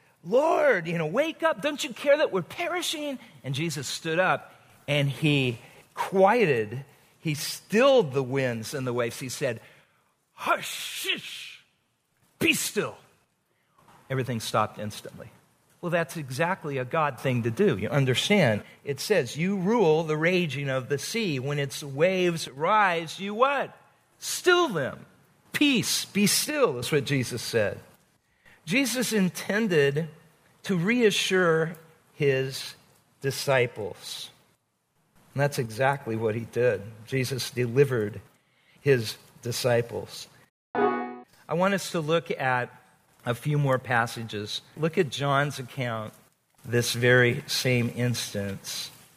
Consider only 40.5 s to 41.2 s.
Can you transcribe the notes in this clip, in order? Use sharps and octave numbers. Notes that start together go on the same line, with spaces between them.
B3 F#4 G#4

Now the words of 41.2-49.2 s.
I want us to look at a few more passages. Look at John's account, this very same instance.